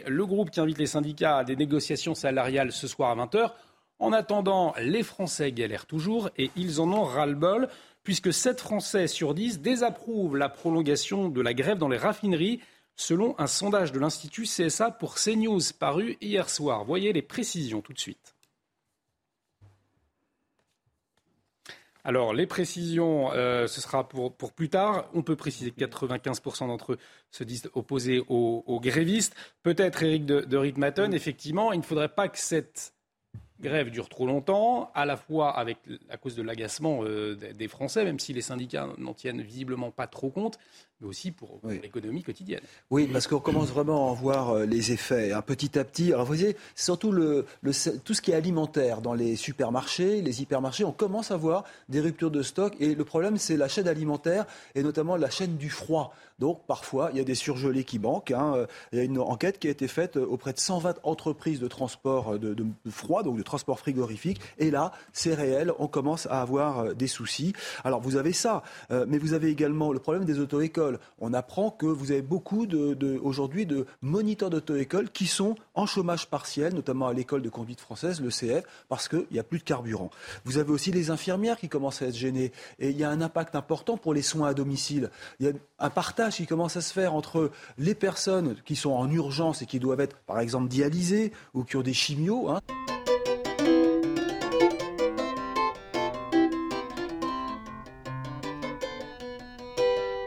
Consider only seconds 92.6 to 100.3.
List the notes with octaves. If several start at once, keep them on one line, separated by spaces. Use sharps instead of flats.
C4
B3 A4 C5
B3 B4 D5
B3 G4 B4
B3 E4 G4
D4
B3 C4 E4
D3
D3
F4
D3
G4
A2 F4 A4
B4
A2 F4 A4
D5
F3 A4 C5
A2 B4 D5
C4 C5 E5
G3
G3 A4 C5
G3
B2 F4 A4
C4
C4 E4 G4
C4
B3 E4 G4
B3
D4 F4
E3
C4 E4
G3
A3
C3
C3
C3
D3
D3 G4 B4
B3 A4 C5
D3 A4 C5
B3
B3
B3
B3
G3 G4 B4
G3